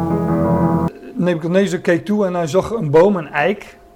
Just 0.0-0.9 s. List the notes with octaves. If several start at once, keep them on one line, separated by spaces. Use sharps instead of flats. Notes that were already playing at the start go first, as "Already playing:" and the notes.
Already playing: F1 E3
G#3
E2
F1
E3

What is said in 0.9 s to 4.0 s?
Nebuchadnezzar keek toe en hij zag een boom, een eik,